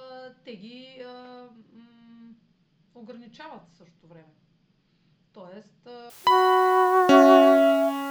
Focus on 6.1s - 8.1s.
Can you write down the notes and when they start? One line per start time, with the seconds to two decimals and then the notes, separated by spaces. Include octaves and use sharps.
6.27 F#4 B5
7.09 C#4 E5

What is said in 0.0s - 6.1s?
те ги ограничават в същото време. Тоест,